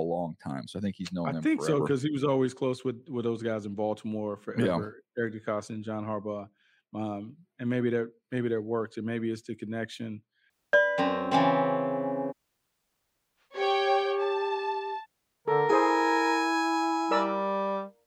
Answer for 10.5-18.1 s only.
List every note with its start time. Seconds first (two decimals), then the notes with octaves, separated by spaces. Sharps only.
10.73 B4 D5
10.98 F#2 C4 A#5
11.31 C#3 E3 C4
13.55 G4 C#5 G5
14.20 A5
15.48 D3 A4 A#4
15.70 E4 G#4 C5 G#5
17.11 G3 A#4 D5 E6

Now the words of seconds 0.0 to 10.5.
long time, so I think he's known I think so because he was always close with with those guys in Baltimore forever. Eric DeCosta and John Harbaugh, um, and maybe that maybe that works, and maybe it's the connection